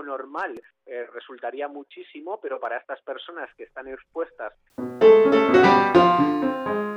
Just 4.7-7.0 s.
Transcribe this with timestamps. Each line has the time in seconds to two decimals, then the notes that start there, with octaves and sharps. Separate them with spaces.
4.78 B2
5.01 G#3 A3 A4
5.25 C#4
5.32 A3 A4
5.48 B2
5.54 F#4
5.63 G3 G4
5.71 B2
5.95 F3 F4
6.18 D3
6.42 C4
6.66 G#3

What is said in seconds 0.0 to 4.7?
normal eh, resultaría muchísimo, pero para estas personas que están expuestas